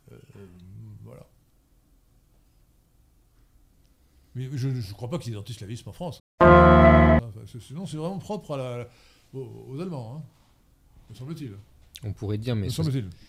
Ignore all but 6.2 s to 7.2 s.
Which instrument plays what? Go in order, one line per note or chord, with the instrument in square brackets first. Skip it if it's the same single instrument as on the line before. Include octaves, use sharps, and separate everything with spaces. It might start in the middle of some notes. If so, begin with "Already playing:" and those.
[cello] D#2 [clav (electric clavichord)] F3 [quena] E5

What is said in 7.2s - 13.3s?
hein. Sinon, c'est vraiment propre à la- aux, aux Allemands, hein. me semble-t-il. On pourrait dire, mais Me c'est semble-t-il.